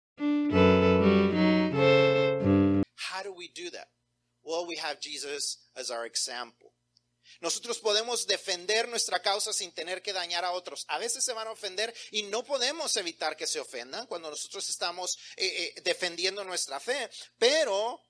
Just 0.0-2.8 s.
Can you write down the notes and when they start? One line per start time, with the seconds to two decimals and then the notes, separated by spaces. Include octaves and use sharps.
0.18 D4
0.52 F#2 A4 B4
1.00 G3 F#4
1.32 F#3 D#4
1.73 C#3 A4 C5
2.41 G2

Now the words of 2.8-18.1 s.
How do we do that? Well, we have Jesus as our example. Nosotros podemos defender nuestra causa sin tener que dañar a otros. A veces se van a ofender y no podemos evitar que se ofendan cuando nosotros estamos eh, eh, defendiendo nuestra fe, pero